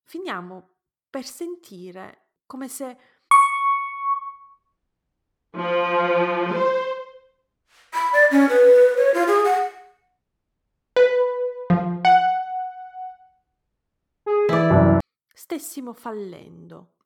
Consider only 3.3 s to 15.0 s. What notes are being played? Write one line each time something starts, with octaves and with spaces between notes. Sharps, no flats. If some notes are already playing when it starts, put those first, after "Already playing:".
C#6
F3
C5
B5
D5
C#4
B4
C#5
F4
G#4
F#5
B4
F3
F#5
G#4
E3 E4 D5
C2 F#2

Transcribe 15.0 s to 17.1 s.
stessimo fallendo.